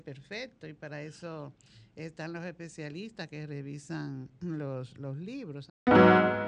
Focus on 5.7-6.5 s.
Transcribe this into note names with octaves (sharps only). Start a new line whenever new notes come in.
G#2 F#3 B3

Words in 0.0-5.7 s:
perfecto y para eso están los especialistas que revisan los, los libros